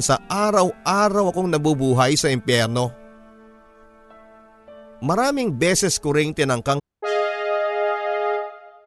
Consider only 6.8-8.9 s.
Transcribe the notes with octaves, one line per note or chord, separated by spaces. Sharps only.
G#4 D#5 F5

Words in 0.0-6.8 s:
sa araw-araw akong nabubuhay sa impyerno. Maraming beses ko ring tinangkang